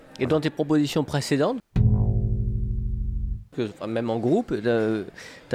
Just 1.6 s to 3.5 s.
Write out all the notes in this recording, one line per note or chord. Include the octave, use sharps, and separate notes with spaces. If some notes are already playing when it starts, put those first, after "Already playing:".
D#1 G#1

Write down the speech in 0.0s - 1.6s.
Et dans tes propositions précédentes,